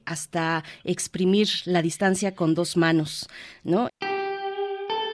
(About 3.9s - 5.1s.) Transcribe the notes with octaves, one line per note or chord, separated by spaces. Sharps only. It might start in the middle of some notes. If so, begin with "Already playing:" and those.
G4
A4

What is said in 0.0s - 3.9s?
hasta exprimir la distancia con dos manos, ¿no?